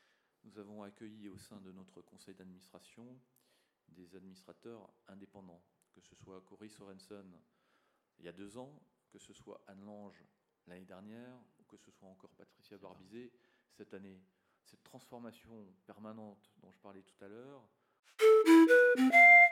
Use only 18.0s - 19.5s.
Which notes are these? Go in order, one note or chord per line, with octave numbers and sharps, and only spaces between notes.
A4
E4
B4
C4
F5